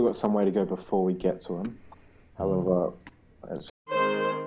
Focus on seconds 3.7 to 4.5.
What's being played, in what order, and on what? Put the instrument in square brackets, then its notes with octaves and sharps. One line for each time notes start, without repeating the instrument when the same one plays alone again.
[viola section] D#3 G#3 C4 C5